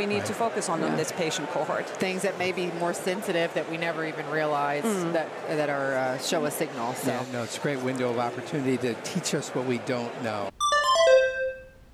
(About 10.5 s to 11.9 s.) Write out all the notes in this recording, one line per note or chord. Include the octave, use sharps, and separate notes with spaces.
D6
D5
C6
E5
C5